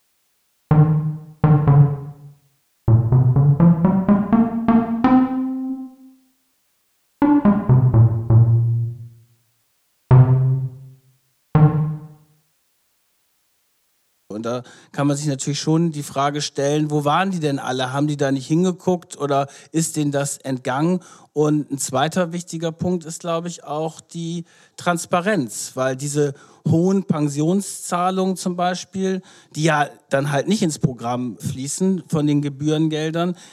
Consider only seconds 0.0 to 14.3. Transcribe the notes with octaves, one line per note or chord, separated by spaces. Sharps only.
D#3
D#3
D3
A#2
C3
D3
F3
G3
G#3
A#3
A#3
C4
D4
G#3
C3
A#2
A#2
C3
D#3